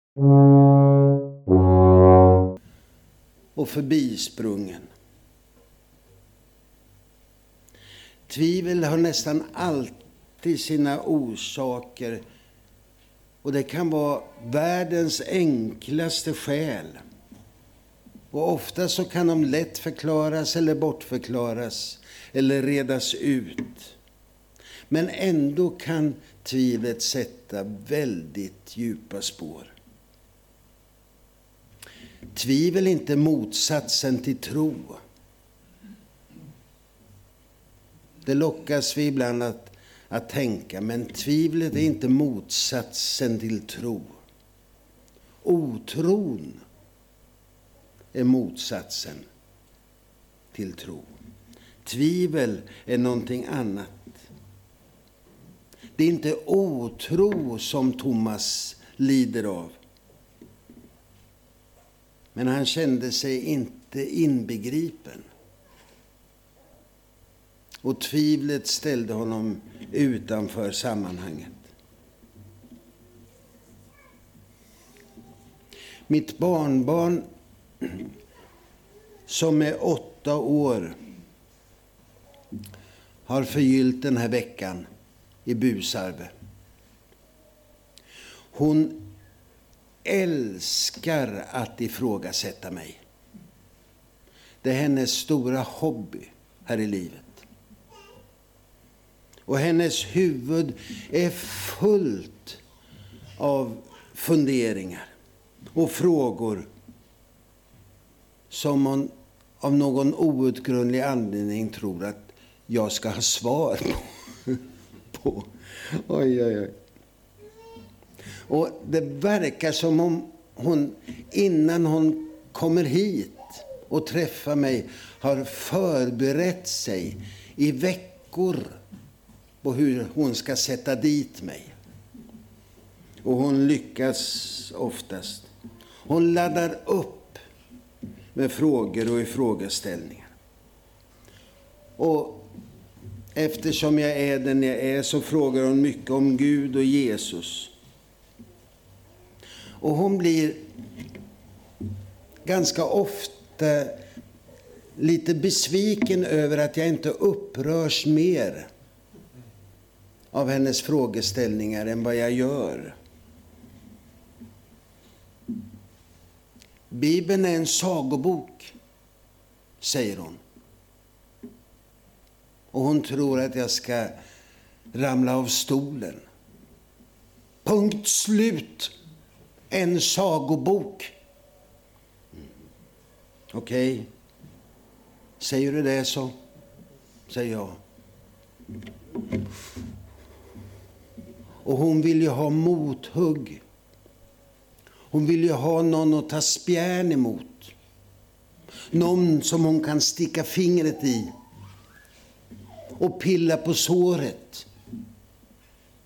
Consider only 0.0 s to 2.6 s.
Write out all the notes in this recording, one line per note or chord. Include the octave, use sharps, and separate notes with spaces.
C#3
F#2